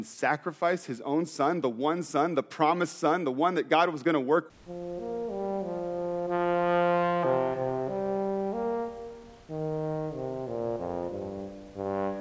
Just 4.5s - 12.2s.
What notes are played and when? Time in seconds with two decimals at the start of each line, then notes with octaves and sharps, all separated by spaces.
4.67 F3
4.99 A#3
5.31 G3
5.64 F3
6.29 F3
7.25 C3
7.56 C3
7.89 G3
8.53 A#3
9.50 D#3
10.15 C3
10.47 A#2
10.79 F2
11.11 G2
11.76 G2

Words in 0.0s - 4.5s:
sacrifice his own son, the one son, the promised son, the one that God was going to work